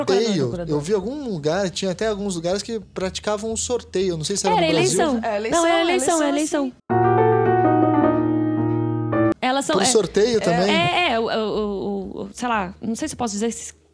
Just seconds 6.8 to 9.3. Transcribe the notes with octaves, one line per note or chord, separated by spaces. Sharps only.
A#2 F#4
G4
A4
G4
A#2 F#4
D#4
D#4
D4
A#2 D#4
A#2
A2 D5